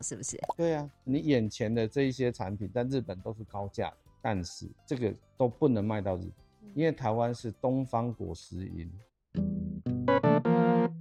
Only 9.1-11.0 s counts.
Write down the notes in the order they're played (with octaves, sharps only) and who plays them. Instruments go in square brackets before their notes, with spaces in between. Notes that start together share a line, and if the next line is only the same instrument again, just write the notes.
[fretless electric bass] F1 E2 G3
G1 B2
[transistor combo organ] C#4 B4
[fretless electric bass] C3 E3 A#3 [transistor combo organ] A3 D4
[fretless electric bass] E3 [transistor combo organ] F3 A#3